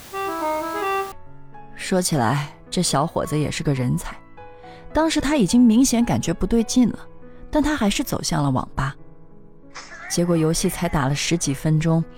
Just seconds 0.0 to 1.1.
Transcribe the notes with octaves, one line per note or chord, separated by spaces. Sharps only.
G4
E4
D#4
E4
G#4
G4